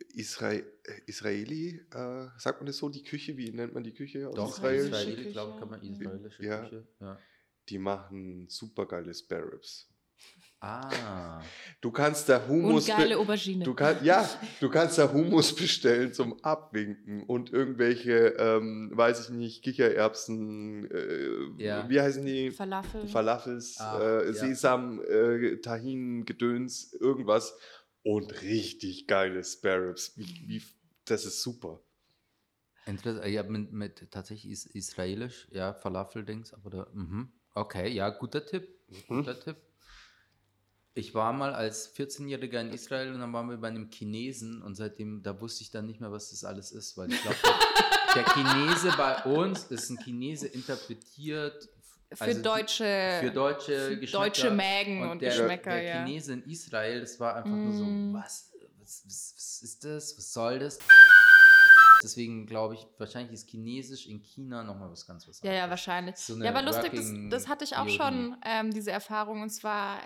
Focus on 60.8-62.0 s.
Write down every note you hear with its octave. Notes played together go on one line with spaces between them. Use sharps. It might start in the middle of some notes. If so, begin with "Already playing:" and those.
G6
F#6
G6
E6